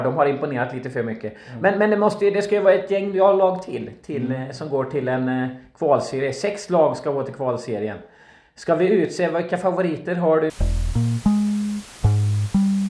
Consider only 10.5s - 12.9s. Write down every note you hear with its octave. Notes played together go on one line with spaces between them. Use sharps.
E1
A#2
G#3
G#2
G3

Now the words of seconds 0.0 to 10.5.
De har imponerat lite för mycket. Mm. Men, men det, måste, det ska ju vara ett gäng lag till, till mm. som går till en eh, kvalserie. Sex lag ska gå till kvalserien. Ska vi utse, vilka favoriter har du?